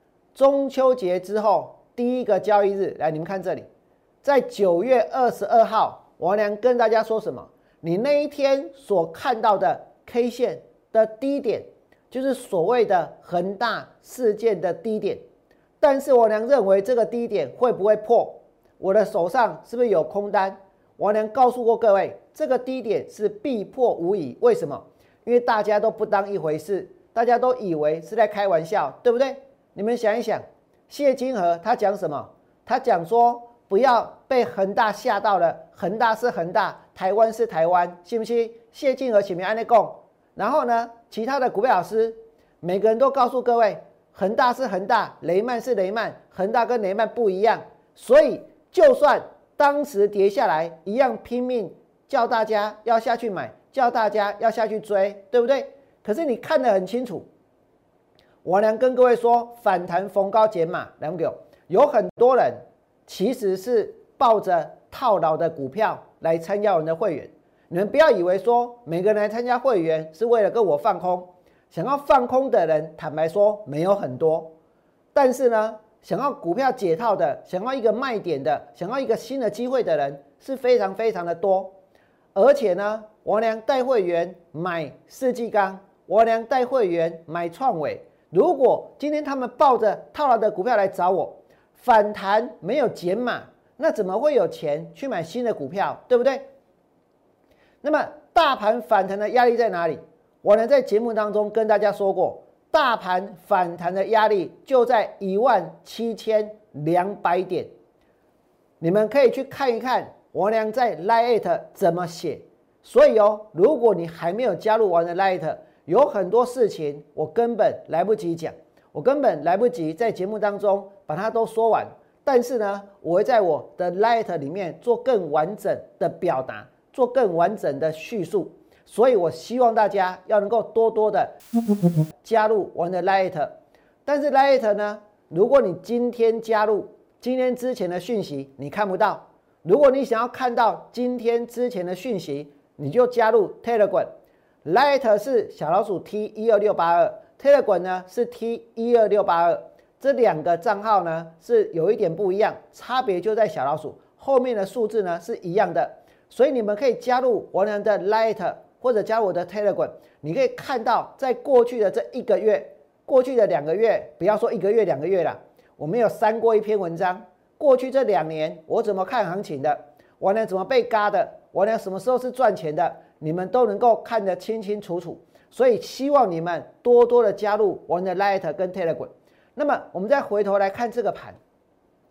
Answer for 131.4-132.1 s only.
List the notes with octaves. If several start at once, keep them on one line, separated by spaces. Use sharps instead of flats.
A#3
G#3
F3
D#3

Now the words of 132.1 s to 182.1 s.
加入我的 Light，但是 Light 呢？如果你今天加入，今天之前的讯息你看不到。如果你想要看到今天之前的讯息，你就加入 Telegram。Light 是小老鼠 T 一二六八二，Telegram 呢是 T 一二六八二。这两个账号呢是有一点不一样，差别就在小老鼠后面的数字呢是一样的，所以你们可以加入王良的 Light 或者加我的 Telegram，你可以看到在过去的这一个月、过去的两个月，不要说一个月、两个月了，我们有删过一篇文章。过去这两年我怎么看行情的，王良怎么被嘎的，王良什么时候是赚钱的，你们都能够看得清清楚楚。所以希望你们多多的加入我的 Light 跟 Telegram。那么我们再回头来看这个盘，